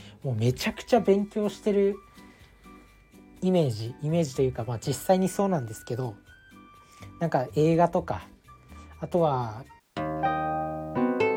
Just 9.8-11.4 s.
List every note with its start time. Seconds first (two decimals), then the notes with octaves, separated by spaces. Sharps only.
9.97 D#2
10.23 D#5 G5
10.95 B3 C4 F#4
11.20 A4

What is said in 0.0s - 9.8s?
もうめちゃくちゃ勉強してるイメージイメージというかまあ実際にそうなんですけどなんか映画とかあとは